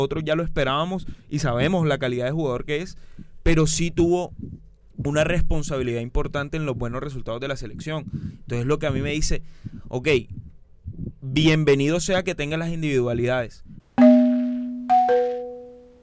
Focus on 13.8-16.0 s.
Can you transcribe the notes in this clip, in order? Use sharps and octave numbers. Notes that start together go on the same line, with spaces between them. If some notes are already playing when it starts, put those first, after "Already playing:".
B3 D#5
F#5
B4